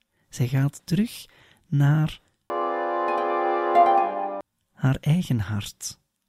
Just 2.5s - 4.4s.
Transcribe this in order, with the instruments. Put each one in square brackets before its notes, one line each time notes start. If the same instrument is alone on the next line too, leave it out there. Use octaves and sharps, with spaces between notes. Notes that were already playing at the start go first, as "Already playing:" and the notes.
Already playing: [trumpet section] C4 F4 G#4 B4 D5
[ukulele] G#5
G5
F5
G5
[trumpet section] G3 D4 G4 D5 [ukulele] G#5